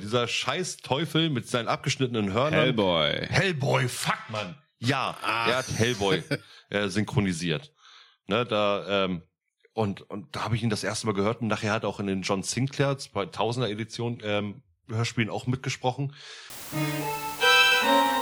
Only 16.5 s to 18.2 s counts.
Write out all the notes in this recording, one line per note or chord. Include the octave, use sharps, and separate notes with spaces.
D3 D#4
A4
B4 G5 E6
A#3 C4 C#4 A#5